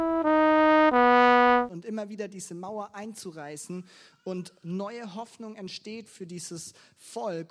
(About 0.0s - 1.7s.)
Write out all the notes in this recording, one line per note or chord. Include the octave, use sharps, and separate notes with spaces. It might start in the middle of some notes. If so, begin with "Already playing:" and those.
Already playing: E4
D#4
B3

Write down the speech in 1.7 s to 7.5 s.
und immer wieder diese Mauer einzureißen und neue Hoffnung entsteht für dieses Volk.